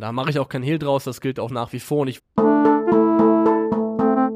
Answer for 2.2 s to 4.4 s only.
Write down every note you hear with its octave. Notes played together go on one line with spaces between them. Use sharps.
A3 D4
A4
F4
A3 E4
A3
A4
A3
A3 C4
C4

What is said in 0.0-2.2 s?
Da mache ich auch kein Hehl draus, das gilt auch nach wie vor und ich